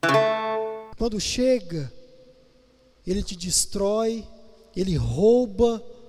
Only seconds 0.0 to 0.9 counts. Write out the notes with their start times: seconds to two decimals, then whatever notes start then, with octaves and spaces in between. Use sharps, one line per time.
0.03 E3
0.09 C#3
0.14 A3